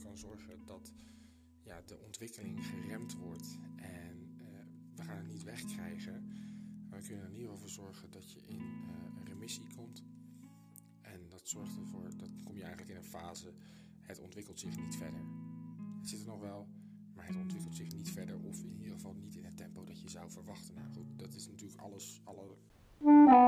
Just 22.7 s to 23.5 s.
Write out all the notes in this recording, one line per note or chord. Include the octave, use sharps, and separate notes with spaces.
D4
C4
B3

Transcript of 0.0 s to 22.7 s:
kan zorgen dat ja, de ontwikkeling geremd wordt. En uh, we gaan het niet wegkrijgen. Maar we kunnen er in ieder geval voor zorgen dat je in uh, remissie komt. En dat zorgt ervoor, dat kom je eigenlijk in een fase, het ontwikkelt zich niet verder. Het zit er nog wel, maar het ontwikkelt zich niet verder. Of in ieder geval niet in het tempo dat je zou verwachten. Nou goed, dat is natuurlijk alles, alle